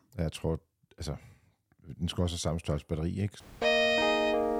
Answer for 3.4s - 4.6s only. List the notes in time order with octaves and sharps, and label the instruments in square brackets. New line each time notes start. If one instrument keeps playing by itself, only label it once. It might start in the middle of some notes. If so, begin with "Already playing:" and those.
[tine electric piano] A#3 [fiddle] D#5
[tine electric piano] D#4 G#4
A#3